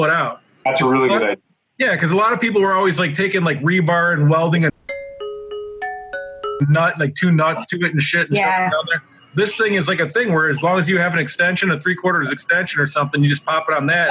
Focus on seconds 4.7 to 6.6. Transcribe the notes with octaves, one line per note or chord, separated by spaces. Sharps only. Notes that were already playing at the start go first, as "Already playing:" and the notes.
C#5 C7
G#4
G#4
F#5 A6
C#5 F#6
G#4 E6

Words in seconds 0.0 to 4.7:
it out. That's a really good idea. Yeah, because a lot of people were always like taking like rebar and welding a